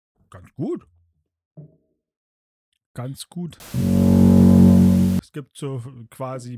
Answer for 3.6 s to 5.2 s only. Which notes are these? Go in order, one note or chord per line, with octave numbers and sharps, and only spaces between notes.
F#1